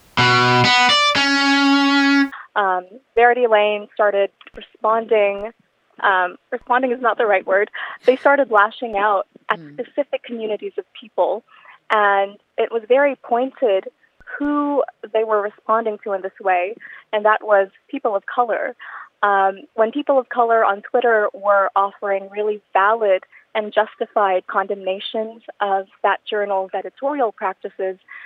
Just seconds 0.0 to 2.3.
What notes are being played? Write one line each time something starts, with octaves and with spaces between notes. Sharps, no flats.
B2
B3
D5
C#4